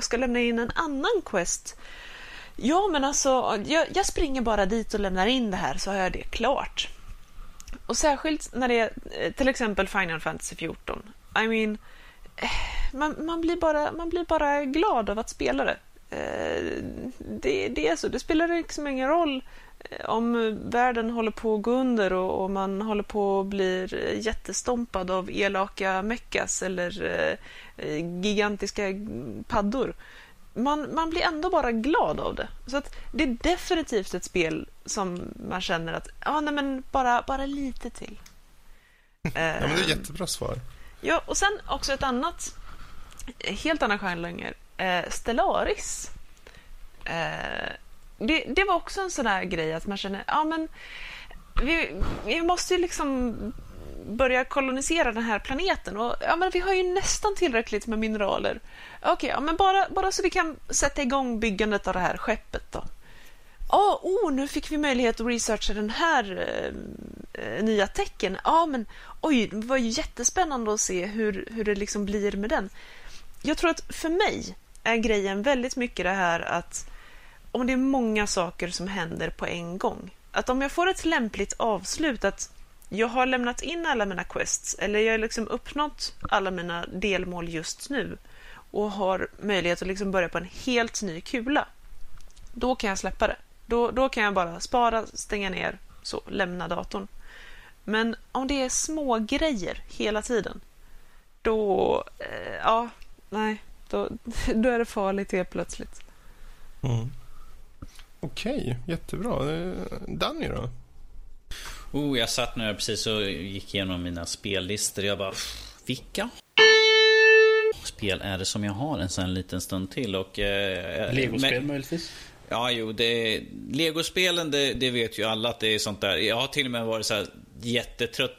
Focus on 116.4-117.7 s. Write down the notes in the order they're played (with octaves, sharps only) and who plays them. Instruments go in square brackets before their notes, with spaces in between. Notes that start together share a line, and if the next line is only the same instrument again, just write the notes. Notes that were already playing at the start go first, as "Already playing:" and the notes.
[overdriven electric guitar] A4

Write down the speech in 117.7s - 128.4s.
spel är det som jag har en sån liten stund till? Och, eh, Legospel möjligtvis? Ja, jo, det, Legospelen, det, det, vet ju alla att det är sånt där. Jag har till och med varit så här jättetrött,